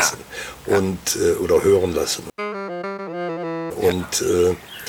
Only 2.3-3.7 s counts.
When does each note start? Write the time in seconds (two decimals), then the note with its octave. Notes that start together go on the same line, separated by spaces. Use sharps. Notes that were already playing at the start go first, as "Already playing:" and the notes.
2.38 G#3
2.53 G3
2.69 F3
2.83 G3
2.98 G3
3.08 E3
3.13 F3
3.29 E3
3.38 F3
3.44 E3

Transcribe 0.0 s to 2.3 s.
lassen und äh, oder hören lassen.